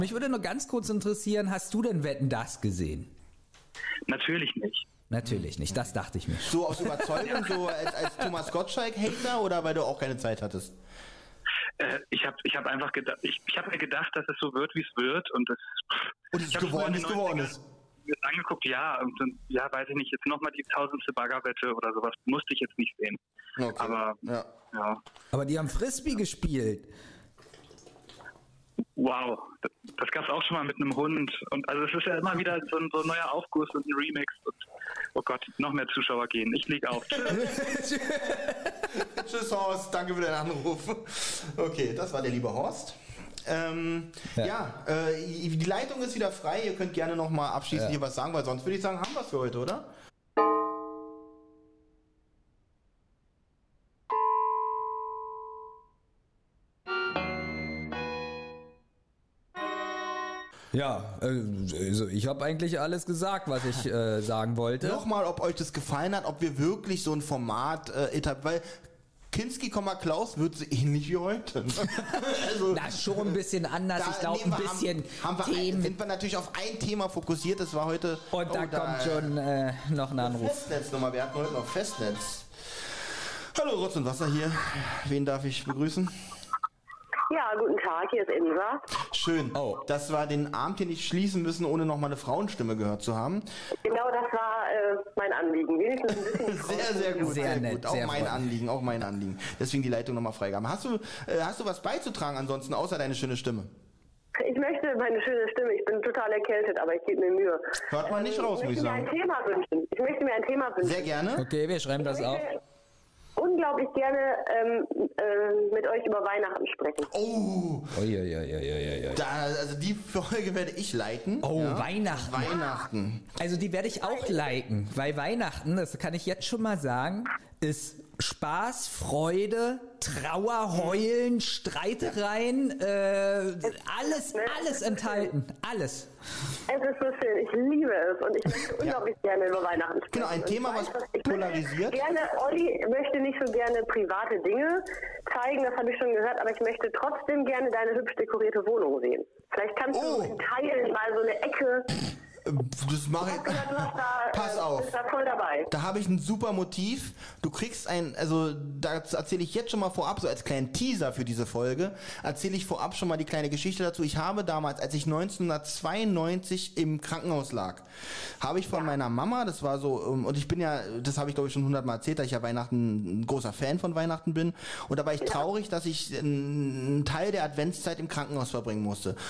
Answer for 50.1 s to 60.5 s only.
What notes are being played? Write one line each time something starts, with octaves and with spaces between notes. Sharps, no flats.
D#4 A4 E5 G#5 C6
A4 A5 B5 C6
F#4 G4 A#4 F6
D#2 F#3 C7
F#4 B4 G#5
G3 D#4 F#4 C6 A#6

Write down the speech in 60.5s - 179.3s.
Ja, äh, also ich habe eigentlich alles gesagt, was ich äh, sagen wollte. Nochmal, ob euch das gefallen hat, ob wir wirklich so ein Format äh, etablieren, weil Kinski, Klaus wird so ähnlich wie heute. also, Na, schon ein bisschen anders. da ich glaube, ein bisschen haben, haben wir, Themen. sind wir natürlich auf ein Thema fokussiert. Das war heute. Und da oh, kommt schon äh, noch ein Anruf. Festnetznummer. Wir hatten heute noch Festnetz. Hallo Rotz und Wasser hier. Wen darf ich begrüßen? Ja, guten Tag, hier ist Insa. Schön, Oh. dass wir den Abend hier nicht schließen müssen, ohne noch mal eine Frauenstimme gehört zu haben. Genau das war äh, mein Anliegen. Wenigstens ein bisschen Sehr, sehr gut, Sehr sehr, nett, gut. Auch sehr mein freundlich. Anliegen, auch mein Anliegen. Deswegen die Leitung nochmal freigaben. Hast du, äh, hast du was beizutragen ansonsten, außer deine schöne Stimme? Ich möchte meine schöne Stimme, ich bin total erkältet, aber ich gebe mir Mühe. Hört man nicht raus, ich muss ich möchte mir ein sagen. Thema wünschen. Ich möchte mir ein Thema wünschen. Sehr gerne. Okay, wir schreiben das ich auf. Unglaublich gerne ähm, äh, mit euch über Weihnachten sprechen. Oh, Uiuiuiuiui. da, also die Folge werde ich leiten. Oh, ja. Weihnachten. Weihnachten. Also die werde ich auch liken, weil Weihnachten, das kann ich jetzt schon mal sagen, ist Spaß, Freude, Trauer, Heulen, Streitereien, äh, alles, alles enthalten, alles. Es ist so schön, ich liebe es und ich möchte unglaublich gerne über Weihnachten sprechen. Genau, ein Thema, was weiß, ich polarisiert. Möchte gerne, Olli möchte nicht so gerne private Dinge zeigen, das habe ich schon gehört, aber ich möchte trotzdem gerne deine hübsch dekorierte Wohnung sehen. Vielleicht kannst Oh. du in Teilen mal so eine Ecke. Das mache Ich da, Pass äh, auf. da. Da habe ich ein super Motiv. Du kriegst ein, also da erzähle ich jetzt schon mal vorab, so als kleinen Teaser für diese Folge, erzähle ich vorab schon mal die kleine Geschichte dazu. Ich habe damals, als ich 1992 im Krankenhaus lag, habe ich von meiner Mama, das war so, ähm, und ich bin ja, das habe ich glaube ich schon hundertmal erzählt, dass ich ja Weihnachten ein großer Fan von Weihnachten bin. Und da war ich traurig, dass ich einen Teil der Adventszeit im Krankenhaus verbringen musste.